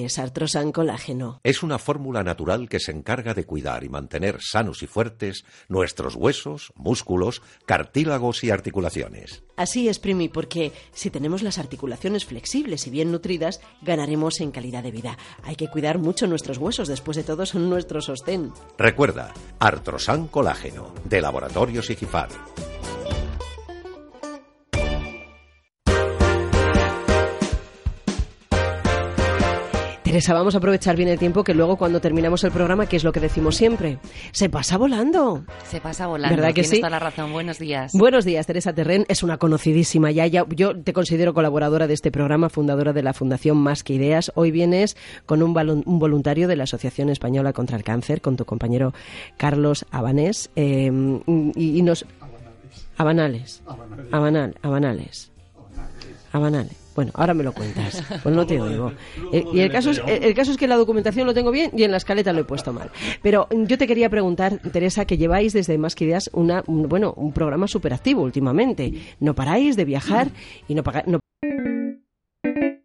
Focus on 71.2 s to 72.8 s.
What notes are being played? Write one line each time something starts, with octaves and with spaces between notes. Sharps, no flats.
D4
C#4
B3
A#3 C#4
B3 D4
D4
C#4 E4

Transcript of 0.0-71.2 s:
es Artrosan Colágeno? Es una fórmula natural que se encarga de cuidar y mantener sanos y fuertes nuestros huesos, músculos, cartílagos y articulaciones. Así es, Primi, porque si tenemos las articulaciones flexibles y bien nutridas, ganaremos en calidad de vida. Hay que cuidar mucho nuestros huesos, después de todo son nuestro sostén. Recuerda, Artrosan Colágeno, de Laboratorio Sigifar. Teresa, vamos a aprovechar bien el tiempo que luego cuando terminamos el programa, que es lo que decimos siempre, se pasa volando. Se pasa volando. ¿Verdad que sí? toda la razón. Buenos días. Buenos días, Teresa Terren. Es una conocidísima ya, ya. Yo te considero colaboradora de este programa, fundadora de la Fundación Más que Ideas. Hoy vienes con un, un voluntario de la Asociación Española contra el Cáncer, con tu compañero Carlos Abanés. Em, y, nos... Abanales. Abanales. Abanales. Abanales. Bueno, ahora me lo cuentas. Pues no te oigo. Eh, y el caso, es, el caso es que la documentación lo tengo bien y en la escaleta lo he puesto mal. Pero yo te quería preguntar, Teresa, que lleváis desde Más que Ideas una, un, bueno, un programa superactivo últimamente. No paráis de viajar y no, no